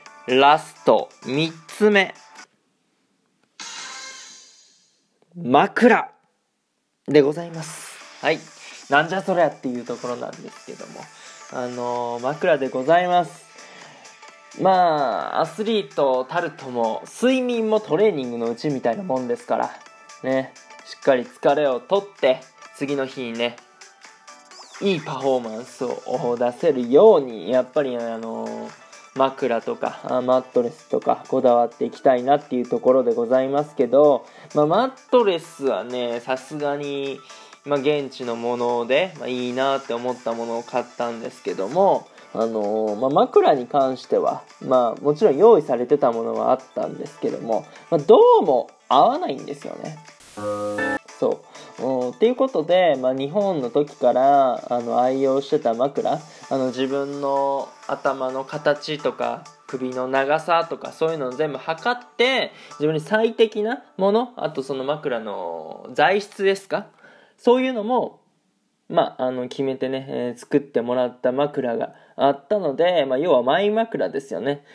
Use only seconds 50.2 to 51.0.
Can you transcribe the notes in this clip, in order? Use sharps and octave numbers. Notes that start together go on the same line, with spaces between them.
G#2
C#3 A4 A5